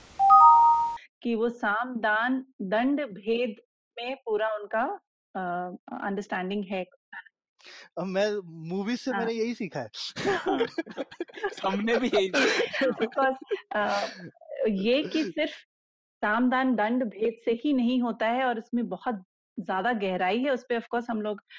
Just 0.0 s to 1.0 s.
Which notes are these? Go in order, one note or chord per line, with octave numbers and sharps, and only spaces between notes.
G5
D#6
A#5